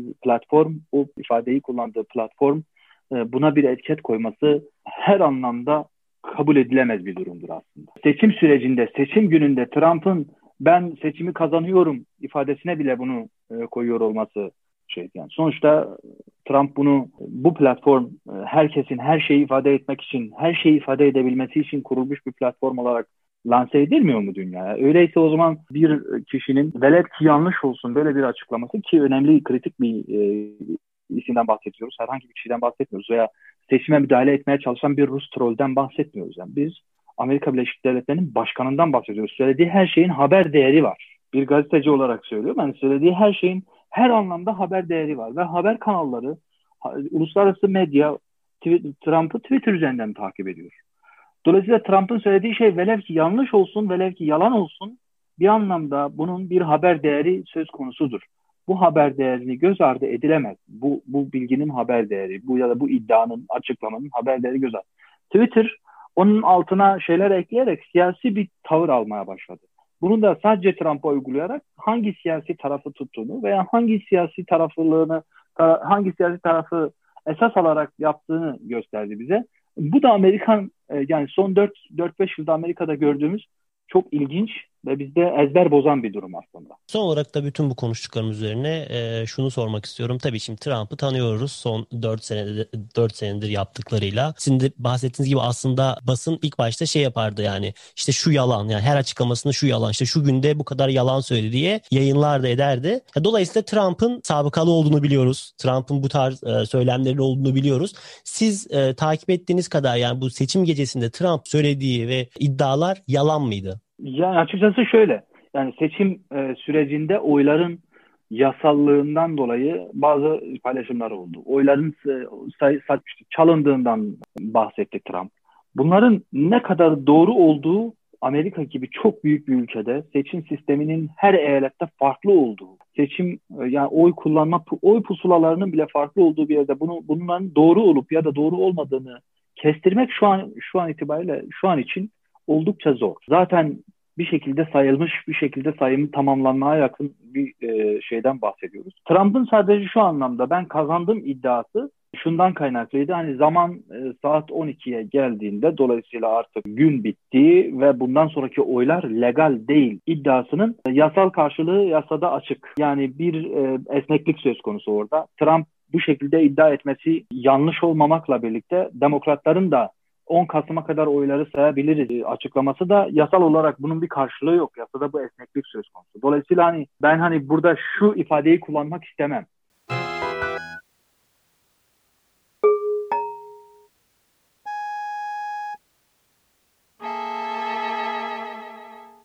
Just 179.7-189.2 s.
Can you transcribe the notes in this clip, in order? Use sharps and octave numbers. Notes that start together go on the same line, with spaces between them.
C3 F3 F#3 F4 G#4 C6 E6
E2
G4 B4 E5 B5
F4 D6 F#6
G#5
G#4
A#5
G#5
A#3 G#4 A4 E5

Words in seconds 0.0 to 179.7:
platform, o ifadeyi kullandığı platform e, buna bir etiket koyması her anlamda kabul edilemez bir durumdur aslında. Seçim sürecinde, seçim gününde Trump'ın ben seçimi kazanıyorum ifadesine bile bunu e, koyuyor olması şey yani. Sonuçta Trump bunu bu platform e, herkesin her şeyi ifade etmek için, her şeyi ifade edebilmesi için kurulmuş bir platform olarak lanse edilmiyor mu dünyaya? Öyleyse o zaman bir kişinin velev ki yanlış olsun böyle bir açıklaması ki önemli kritik bir e, isimden bahsediyoruz. Herhangi bir kişiden bahsetmiyoruz veya seçime müdahale etmeye çalışan bir Rus trollden bahsetmiyoruz. Yani biz Amerika Birleşik Devletleri'nin başkanından bahsediyoruz. Söylediği her şeyin haber değeri var. Bir gazeteci olarak söylüyorum. Yani söylediği her şeyin her anlamda haber değeri var. Ve haber kanalları, uluslararası medya Trump'ı Twitter üzerinden takip ediyor. Dolayısıyla Trump'ın söylediği şey velev ki yanlış olsun, velev ki yalan olsun bir anlamda bunun bir haber değeri söz konusudur. Bu haber değerini göz ardı edilemez. Bu, bu bilginin haber değeri, bu ya da bu iddianın, açıklamanın haber değeri göz ardı. Twitter onun altına şeyler ekleyerek siyasi bir tavır almaya başladı. Bunu da sadece Trump'a uygulayarak hangi siyasi tarafı tuttuğunu veya hangi siyasi taraflılığını, hangi siyasi tarafı esas alarak yaptığını gösterdi bize. Bu da Amerikan e, yani son 4-5 yılda Amerika'da gördüğümüz çok ilginç ve bizde ezber bozan bir durum aslında. Son olarak da bütün bu konuştuklarımız üzerine e, şunu sormak istiyorum. Tabii şimdi Trump'ı tanıyoruz son 4 senedir 4 senedir yaptıklarıyla. De bahsettiğiniz gibi aslında basın ilk başta şey yapardı yani işte şu yalan yani her açıklamasında şu yalan işte şu günde bu kadar yalan söyledi diye yayınlar da ederdi. Dolayısıyla Trump'ın sabıkalı olduğunu biliyoruz. Trump'ın bu tarz e, söylemleri olduğunu biliyoruz. Siz e, takip ettiğiniz kadar yani bu seçim gecesinde Trump söylediği ve iddialar yalan mıydı? Yani açıkçası şöyle. Yani seçim e, sürecinde oyların yasallığından dolayı bazı paylaşımlar oldu. Oyların say, say, çalındığından bahsetti Trump. Bunların ne kadar doğru olduğu Amerika gibi çok büyük bir ülkede seçim sisteminin her eyalette farklı olduğu, seçim e, yani oy kullanma oy pusulalarının bile farklı olduğu bir yerde bunu bunların doğru olup ya da doğru olmadığını kestirmek şu an şu an itibariyle şu an için oldukça zor. Zaten bir şekilde sayılmış, bir şekilde sayımı tamamlanmaya yakın bir e, şeyden bahsediyoruz. Trump'ın sadece şu anlamda ben kazandım iddiası şundan kaynaklıydı. Hani zaman e, saat 12'ye geldiğinde dolayısıyla artık gün bitti ve bundan sonraki oylar legal değil iddiasının yasal karşılığı yasada açık. Yani bir e, esneklik söz konusu orada. Trump bu şekilde iddia etmesi yanlış olmamakla birlikte demokratların da 10 Kasım'a kadar oyları sayabiliriz açıklaması da yasal olarak bunun bir karşılığı yok. Yasada bu esneklik söz konusu. Dolayısıyla hani ben hani burada şu ifadeyi kullanmak istemem.